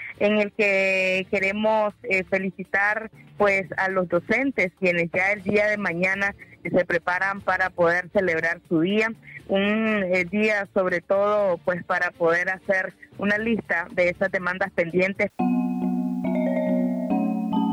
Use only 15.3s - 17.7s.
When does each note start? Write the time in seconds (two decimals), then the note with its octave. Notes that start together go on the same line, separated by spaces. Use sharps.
15.39 F#3 B3 F#5
15.82 F#3 B3
16.24 F#3 B3 E5
16.35 D#5
16.46 C#5
16.56 D#5
16.67 F#3 B3
17.10 F#3 A3 C#4 F#5
17.52 F#3 A3 C#4 A5